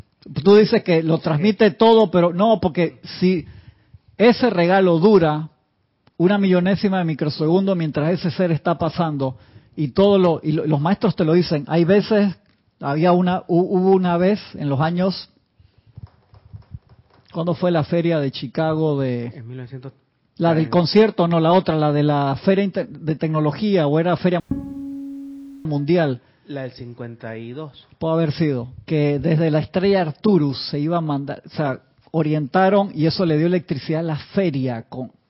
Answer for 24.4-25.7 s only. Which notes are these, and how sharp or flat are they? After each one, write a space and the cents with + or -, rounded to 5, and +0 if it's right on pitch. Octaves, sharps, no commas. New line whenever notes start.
C#4 +0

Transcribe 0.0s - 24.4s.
Tú dices que lo transmite todo, pero no, porque si ese regalo dura una millonésima de microsegundo mientras ese ser está pasando y todo lo y los maestros te lo dicen hay veces había una hubo una vez en los años ¿cuándo fue la feria de Chicago de en 1900 la del concierto no la otra la de la feria de tecnología o era feria